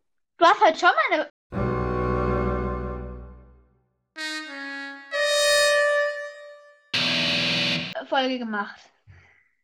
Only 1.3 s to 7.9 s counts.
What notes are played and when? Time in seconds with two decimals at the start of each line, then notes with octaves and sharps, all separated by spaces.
1.52 B1 G3
4.17 D#4
4.48 C#4
5.14 D5 D#5
6.94 B1 E2